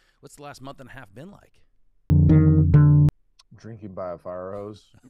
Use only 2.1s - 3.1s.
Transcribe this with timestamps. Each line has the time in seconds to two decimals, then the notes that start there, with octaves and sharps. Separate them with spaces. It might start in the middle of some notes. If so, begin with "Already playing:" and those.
Already playing: F2 D3
2.29 D#3
2.74 D3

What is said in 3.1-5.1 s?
Drinking by a fire hose.